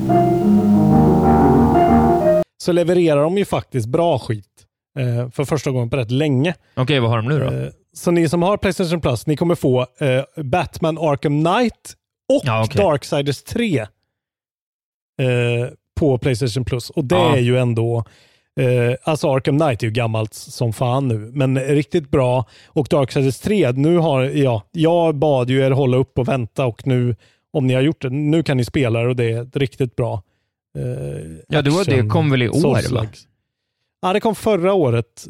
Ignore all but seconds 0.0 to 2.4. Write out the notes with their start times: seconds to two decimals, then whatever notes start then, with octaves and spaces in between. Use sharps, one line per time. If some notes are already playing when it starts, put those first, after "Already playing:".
Already playing: C2
0.09 F3 F5
0.26 F3
0.41 G#2
0.58 G#2
0.74 D#3
0.91 D#2
1.06 F#3
1.23 D#2
1.39 C#3 F#5
1.55 D#2
1.71 F3 F5
1.82 F#5
1.88 D#2
2.03 F3 F5
2.21 F3 D#5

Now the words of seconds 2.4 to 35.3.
så levererar de ju faktiskt bra skit. Eh, för första gången på rätt länge. Okej, vad har de nu då? Eh, så ni som har Playstation Plus, ni kommer få eh, Batman Arkham Knight och Ja, okej. Darksiders 3 eh, på Playstation Plus. Och det Ja. är ju ändå Eh, alltså Arkham Knight är ju gammalt som fan nu, men riktigt bra. Och Darksiders 3, nu har, ja, jag bad ju er hålla upp och vänta och nu, om ni har gjort det, nu kan ni spela det och det är riktigt bra. Eh, Ja, det var- det kom väl i år, va? Ja, det kom förra året.